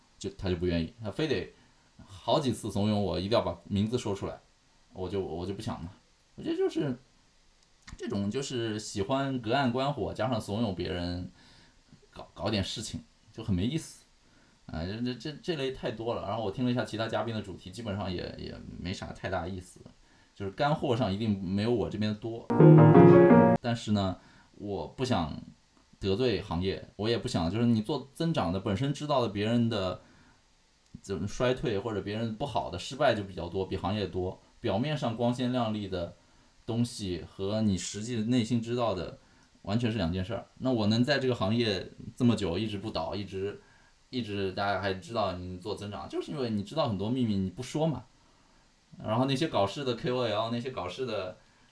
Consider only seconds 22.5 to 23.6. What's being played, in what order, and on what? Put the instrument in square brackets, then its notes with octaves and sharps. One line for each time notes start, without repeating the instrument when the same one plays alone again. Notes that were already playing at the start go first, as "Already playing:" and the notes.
Already playing: [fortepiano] A#1 A#3
[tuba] D#3 [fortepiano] F3
[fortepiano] A#2
[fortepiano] C#3 [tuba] F3
[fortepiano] C#4
A#3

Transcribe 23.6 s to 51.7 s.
但是呢，我不想得罪行业，我也不想就是你做增长的本身知道的别人的怎么衰退或者别人不好的失败就比较多，比行业多。表面上光鲜亮丽的东西和你实际内心知道的完全是两件事儿。那我能在这个行业这么久一直不倒，一直。一直大家还知道你做增长，就是因为你知道很多秘密你不说嘛。然后那些搞事的 KOL，那些搞事的